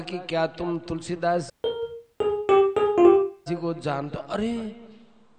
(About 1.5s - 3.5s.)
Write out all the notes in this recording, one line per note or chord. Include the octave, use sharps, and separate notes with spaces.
A#4
G#4
G4
G#4
F4
G4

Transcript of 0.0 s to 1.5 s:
कि क्या तुम तुलसीदास